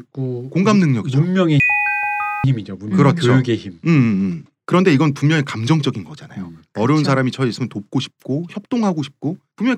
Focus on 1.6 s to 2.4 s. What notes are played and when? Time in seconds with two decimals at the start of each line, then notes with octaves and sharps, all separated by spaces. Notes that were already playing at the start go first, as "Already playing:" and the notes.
Already playing: B6 D#7
1.70 G#5
1.86 G6
2.03 G#5
2.20 D#6